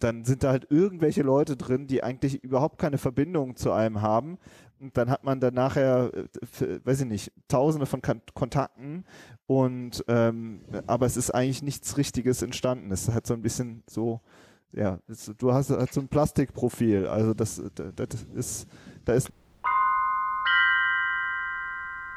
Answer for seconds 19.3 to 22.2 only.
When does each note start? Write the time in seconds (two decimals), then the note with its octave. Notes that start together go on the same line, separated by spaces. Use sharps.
19.64 B5 C6 D#6 F#6 C7
20.45 F6 G6 A#6 B6 F#7 G7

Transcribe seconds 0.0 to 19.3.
dann sind da halt irgendwelche Leute drin, die eigentlich überhaupt keine Verbindung zu einem haben. Und dann hat man dann nachher, äh, weiß ich nicht, tausende von Kontakten und ähm, aber es ist eigentlich nichts Richtiges entstanden. Es hat so ein bisschen so ja, du hast, hast so ein Plastikprofil, also das, das ist, da ist